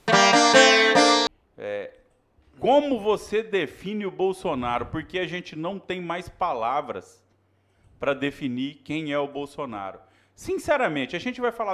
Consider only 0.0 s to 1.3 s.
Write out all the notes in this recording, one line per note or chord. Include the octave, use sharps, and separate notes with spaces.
A3
G3 A#3
A#3 D4
A3 C4
A#3 D4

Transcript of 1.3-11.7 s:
é, como você define o Bolsonaro? Porque a gente não tem mais palavras para definir quem é o Bolsonaro. Sinceramente, a gente vai falar